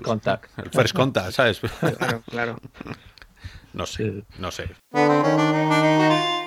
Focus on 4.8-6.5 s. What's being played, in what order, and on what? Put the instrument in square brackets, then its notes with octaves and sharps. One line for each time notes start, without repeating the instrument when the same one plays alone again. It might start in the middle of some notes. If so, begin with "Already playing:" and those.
[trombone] D3 [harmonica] B3
[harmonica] C4
[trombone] D#3 [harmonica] C#4
[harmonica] D4
D#4
D4
D#4
F#4
F4